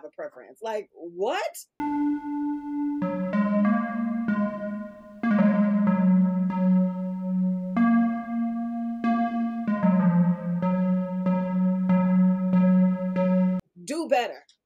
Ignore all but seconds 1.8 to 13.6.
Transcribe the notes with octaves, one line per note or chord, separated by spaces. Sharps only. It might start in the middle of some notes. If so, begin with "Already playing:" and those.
Already playing: D4
F#3
G#3
A#3
G#3
A#3
G#3
F#3
G#3
F#3
F#3
A#3
A#3
G#3
F#3
F3
F#3
F#3
F#3
F#3
F#3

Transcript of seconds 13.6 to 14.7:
Do better,